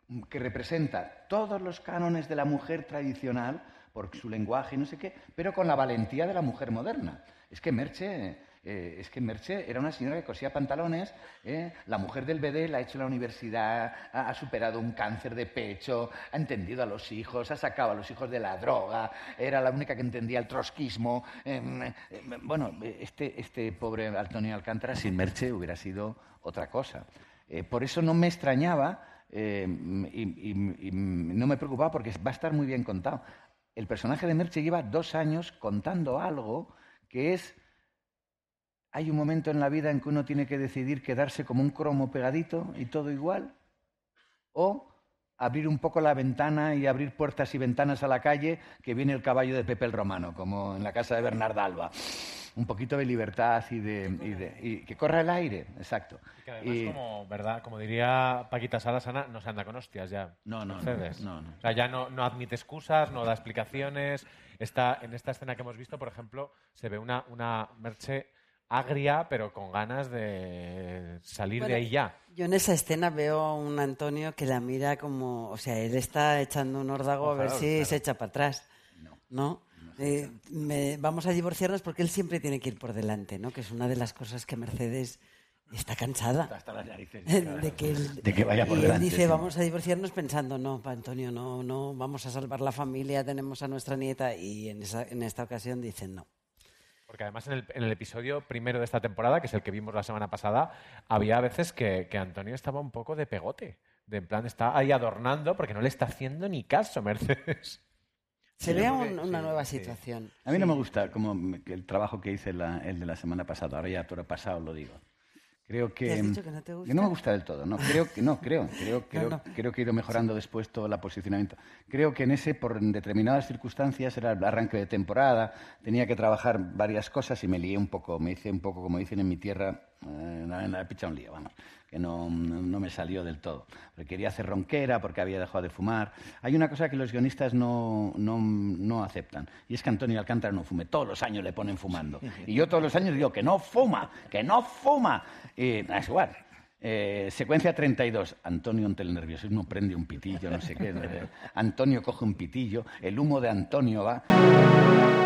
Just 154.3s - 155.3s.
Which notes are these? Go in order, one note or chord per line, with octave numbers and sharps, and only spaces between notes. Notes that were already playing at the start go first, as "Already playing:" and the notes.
Already playing: C3 D#3 F#3 A3 D#4 F#4